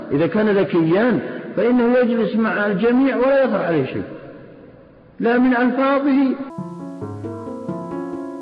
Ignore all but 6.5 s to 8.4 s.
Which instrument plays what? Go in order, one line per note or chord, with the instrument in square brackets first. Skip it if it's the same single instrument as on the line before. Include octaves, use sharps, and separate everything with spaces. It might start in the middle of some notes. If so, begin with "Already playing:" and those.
Already playing: [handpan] E4
[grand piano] F3
C#4
G#2
[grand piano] A#3 [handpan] E4
[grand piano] A#3 [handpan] C4
[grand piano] F3 [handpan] E4
[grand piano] C#4 [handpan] F4
[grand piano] C#4 [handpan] E4